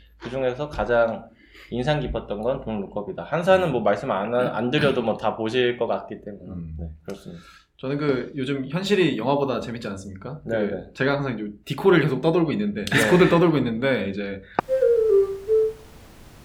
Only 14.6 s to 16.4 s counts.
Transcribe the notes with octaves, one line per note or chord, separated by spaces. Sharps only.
C5
A#4
A4
G4
A4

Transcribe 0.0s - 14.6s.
그 중에서 가장 인상 깊었던 건 돈 룩업이다. 한사는 뭐 말씀 안, 안 드려도 뭐 다 보실 것 같기 때문에. 음. 네, 그렇습니다. 저는 그 요즘 현실이 영화보다 재밌지 않습니까? 네, 그 네. 제가 항상 이제 디코를 계속 떠돌고 있는데 디스코드를 떠돌고 있는데 이제